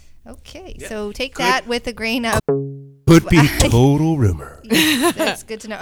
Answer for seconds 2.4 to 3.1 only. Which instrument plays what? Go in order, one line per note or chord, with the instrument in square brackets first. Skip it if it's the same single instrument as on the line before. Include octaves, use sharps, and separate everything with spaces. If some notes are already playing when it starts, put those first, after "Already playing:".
[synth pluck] C#3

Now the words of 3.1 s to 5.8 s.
Could be total rumor. That's good to know.